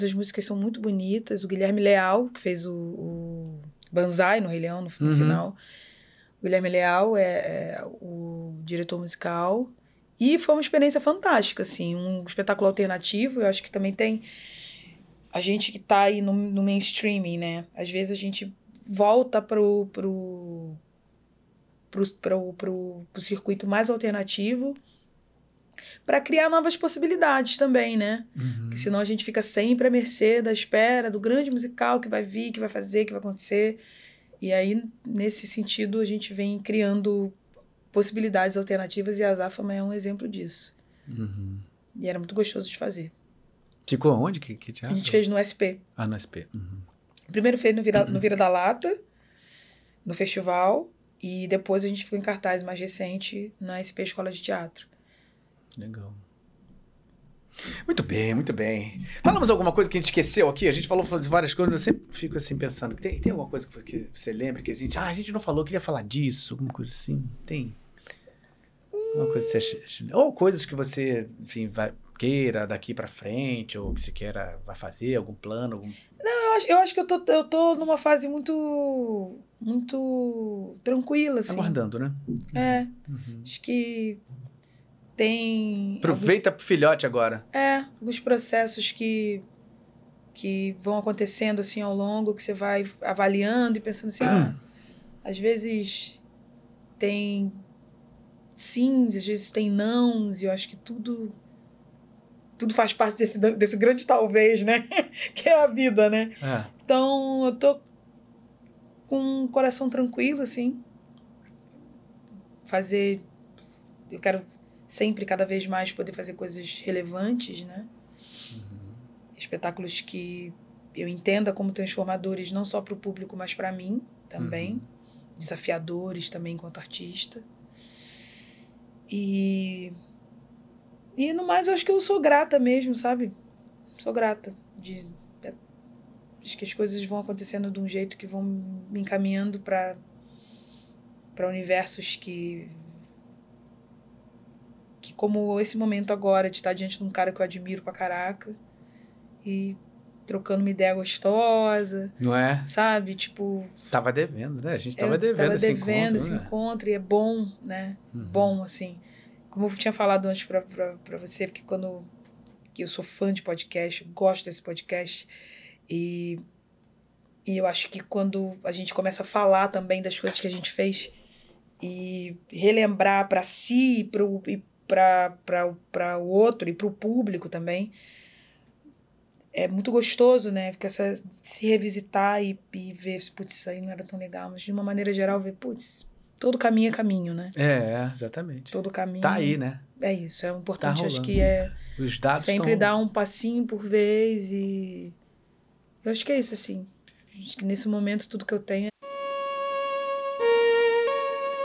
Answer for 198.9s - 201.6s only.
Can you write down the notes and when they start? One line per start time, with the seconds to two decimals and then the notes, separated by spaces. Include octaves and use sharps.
199.09 C#5
200.42 A#4
201.07 C#5